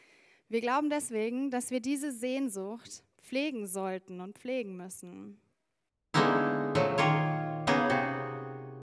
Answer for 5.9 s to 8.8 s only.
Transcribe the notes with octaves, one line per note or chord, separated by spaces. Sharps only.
D3 G#3 A#3 B3 D#4 E4
A#2 F3 F#3 A3
D#3 A#3 F4 C#5
C#3 A#3 B3 D#4 G#4
C3 F#4